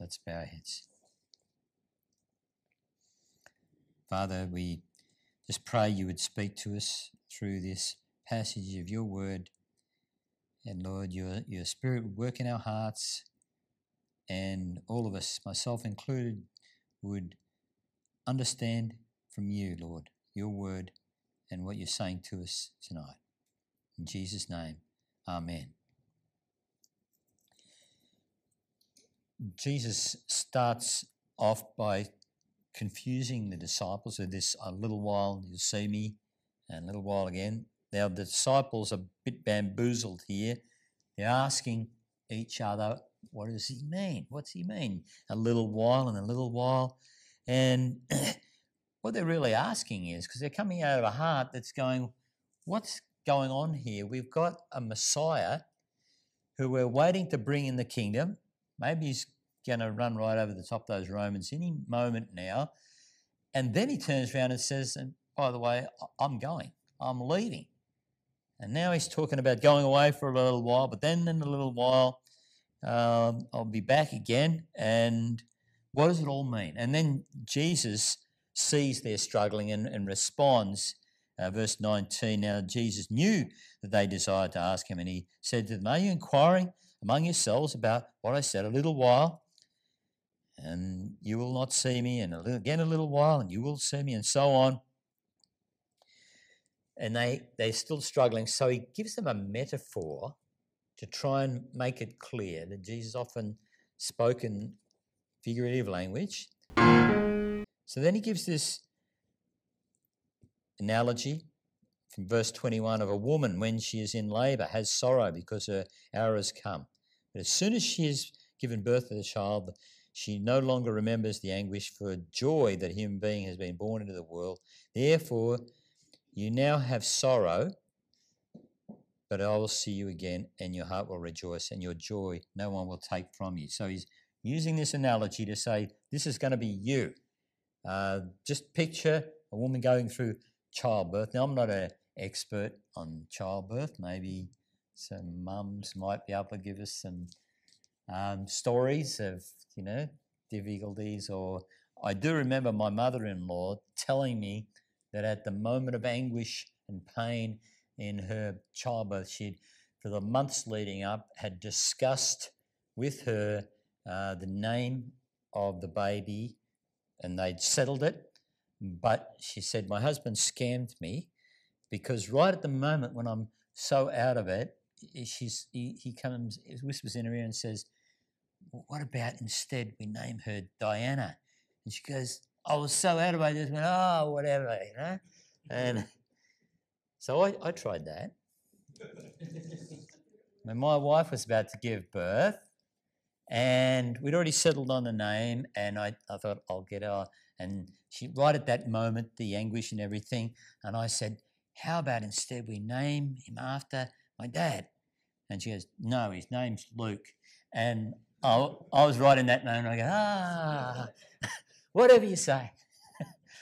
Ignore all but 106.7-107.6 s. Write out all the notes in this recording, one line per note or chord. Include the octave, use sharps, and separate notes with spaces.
G#1 A#2
G#3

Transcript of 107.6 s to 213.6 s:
So then he gives this analogy from verse 21 of a woman when she is in labour has sorrow because her hour has come. But as soon as she has given birth to the child, she no longer remembers the anguish for joy that a human being has been born into the world. Therefore, you now have sorrow, but I will see you again, and your heart will rejoice, and your joy no one will take from you. So he's using this analogy to say, This is going to be you. Uh, just picture a woman going through childbirth. Now, I'm not an expert on childbirth. Maybe some mums might be able to give us some um, stories of, you know, difficulties. Or I do remember my mother in law telling me that at the moment of anguish and pain in her childbirth, she'd, for the months leading up, had discussed with her uh, the name of the baby and they'd settled it. But she said, My husband scammed me because right at the moment when I'm so out of it, she's, he, he comes, whispers in her ear and says, What about instead we name her Diana? And she goes, I was so out of it, I just went, Oh, whatever, you know? And so I, I tried that. when my wife was about to give birth, and we'd already settled on the name, and I, I thought I'll get her. And she, right at that moment, the anguish and everything, and I said, "How about instead we name him after my dad?" And she goes, "No, his name's Luke." And I, I was right in that moment. I go, "Ah, whatever you say."